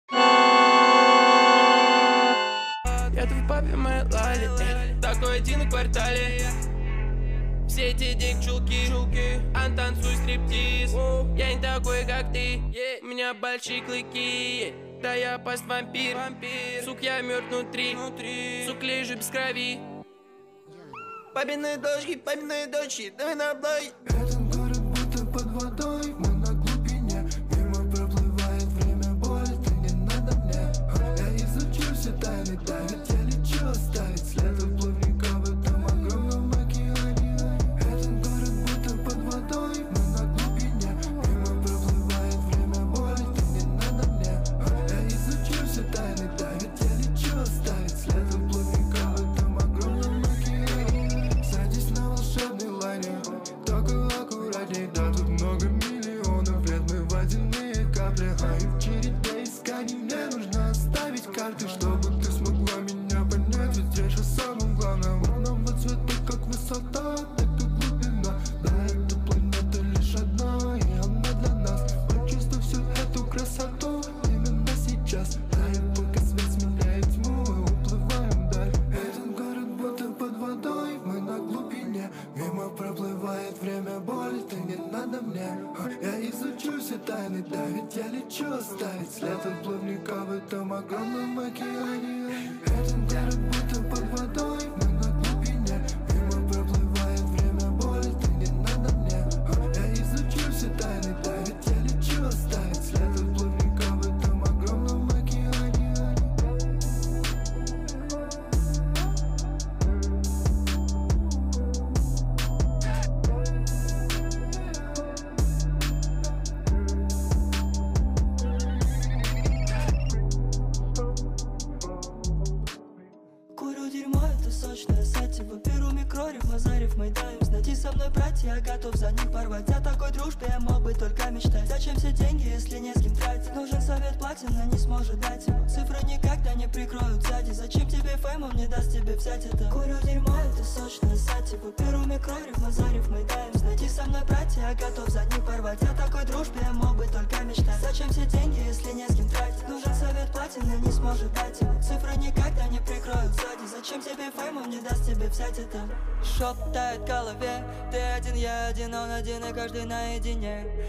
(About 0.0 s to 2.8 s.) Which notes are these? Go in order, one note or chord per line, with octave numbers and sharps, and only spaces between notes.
G#3 B3 C4 F#4 C5 A5 C#6 F#6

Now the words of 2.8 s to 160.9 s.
Я в папе моей лали, эй, такой один в квартале все эти дик-чулки Ан, танцуй стриптиз. Я не такой, как ты. У меня большие клыки. Да я паст вампир. Сук, я мертв внутри. Сук, лежу без крови. Папины дочки, папины дочки Давай на блой кальты, что? Зачем тебе фейм, он не даст тебе взять это. Шептает в голове. Ты один, я один, он один и каждый наедине.